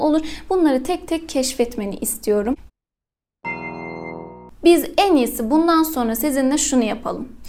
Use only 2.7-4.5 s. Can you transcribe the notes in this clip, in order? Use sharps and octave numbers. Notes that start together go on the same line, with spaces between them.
B1 E2 F5 A#5 C7 D#7